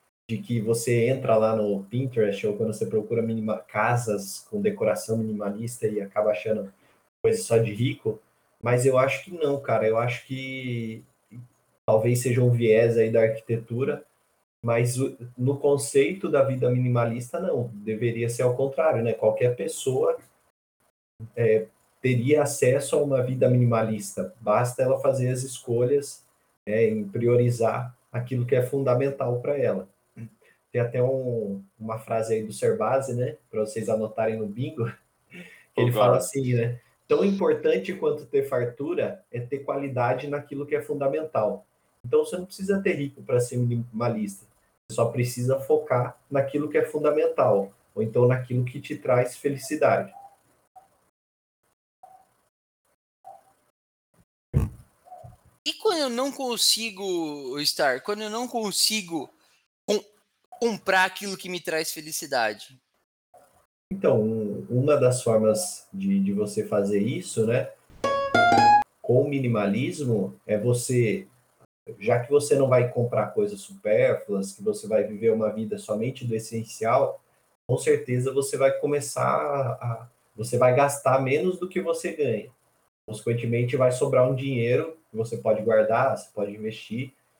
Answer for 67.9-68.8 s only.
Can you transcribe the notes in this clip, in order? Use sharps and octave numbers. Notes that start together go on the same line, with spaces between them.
C#5
F5
G5
G#5